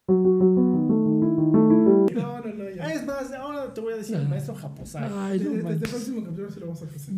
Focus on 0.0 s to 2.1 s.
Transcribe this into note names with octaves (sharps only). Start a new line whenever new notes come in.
F#3
F#4
F#3
B3
D#3
A3
D#3
E4
D#3
A3
E4
G3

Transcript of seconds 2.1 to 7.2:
Sí, no, no, no, ya. Ah, es más, ahora te voy a decir el maestro Japosai. Ay, no Desde, desde el próximo capítulo se lo vamos a presentar.